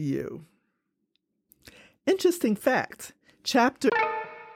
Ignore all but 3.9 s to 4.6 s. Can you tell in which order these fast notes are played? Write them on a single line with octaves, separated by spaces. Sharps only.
A#4 A5 A4 D#5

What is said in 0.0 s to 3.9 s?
you. Interesting fact chapter